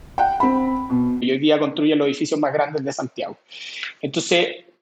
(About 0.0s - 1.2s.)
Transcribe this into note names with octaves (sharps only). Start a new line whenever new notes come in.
F#5 G5
C4 B5
B2